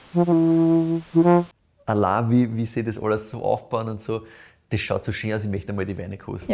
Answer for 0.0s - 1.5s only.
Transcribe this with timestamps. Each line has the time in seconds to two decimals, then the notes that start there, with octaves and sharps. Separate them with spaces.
0.14 F3
0.26 F3
0.32 E3
1.14 E3
1.23 F3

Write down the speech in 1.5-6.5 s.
allein wie, wie sie das alles so aufbauen und so, das schaut so schön aus, ich möchte einmal die Weine kosten.